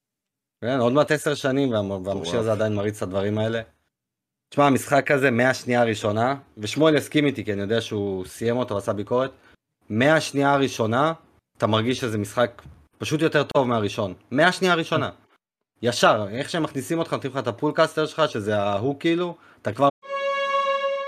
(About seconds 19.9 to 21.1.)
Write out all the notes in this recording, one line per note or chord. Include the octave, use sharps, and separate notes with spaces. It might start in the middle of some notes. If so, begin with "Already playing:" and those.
C#5